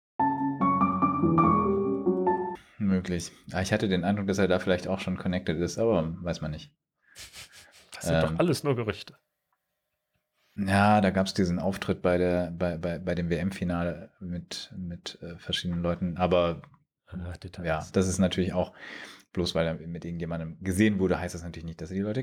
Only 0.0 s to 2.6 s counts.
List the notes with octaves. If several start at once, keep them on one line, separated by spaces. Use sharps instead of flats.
C#3 A5
C#3
F#2 C#6
F#2 D6
D3 D6
E2
D6
E1 C#6
G3
C#4
F#3
F#3 A5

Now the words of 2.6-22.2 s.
möglich. Ah, ich hatte den Eindruck, dass er da vielleicht auch schon connected ist, aber weiß man nicht. Das sind ähm, doch alles nur Gerüchte. Ja, da gab es diesen Auftritt bei der, bei, bei, bei dem WM-Finale mit, mit äh, verschiedenen Leuten. Aber Ach, ja, das ist natürlich auch, bloß weil er mit irgendjemandem gesehen wurde, heißt das natürlich nicht, dass er die Leute